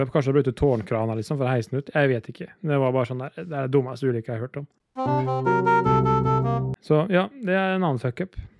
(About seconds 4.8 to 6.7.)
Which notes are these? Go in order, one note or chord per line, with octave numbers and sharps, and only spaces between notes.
C4
C3 D4
C4
F#3 A#4
A#4
C2 A4
A4
C2 A4
A#3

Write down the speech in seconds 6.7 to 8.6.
Så ja, det er en annen fuckup.